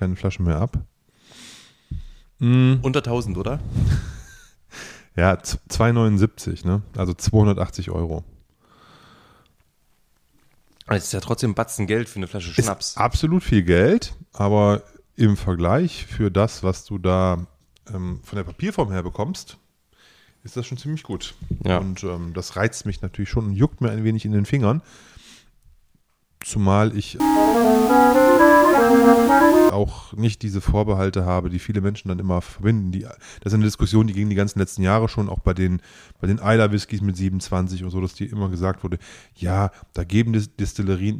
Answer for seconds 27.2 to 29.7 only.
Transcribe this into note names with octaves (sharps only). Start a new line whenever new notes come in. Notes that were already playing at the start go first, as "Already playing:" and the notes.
Already playing: C#4 D#4
G#3
A3
A#3
A3 B3
B3 C#4
C4 D4
F4
D4 E4
D#4 F4
C#4
A#3 C4
A#3 C4
A#3 C4
A#3 C4
C#4 D#4
D4 E4
D#4 F4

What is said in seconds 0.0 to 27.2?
keine Flasche mehr ab. Mm, Unter 1000, oder? ja, z- 2,79, ne? Also 280 Euro. Das ist ja trotzdem Batzen Geld für eine Flasche Ist Schnaps. absolut viel Geld, aber im Vergleich für das, was du da ähm, von der Papierform her bekommst, ist das schon ziemlich gut. Ja. Und ähm, das reizt mich natürlich schon und juckt mir ein wenig in den Fingern. Zumal ich